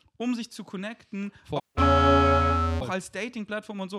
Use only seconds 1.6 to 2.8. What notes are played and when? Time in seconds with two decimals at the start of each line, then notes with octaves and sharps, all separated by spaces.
1.78 E2 C#3 C#4 E6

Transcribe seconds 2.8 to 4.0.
auch als Dating-Plattform und so.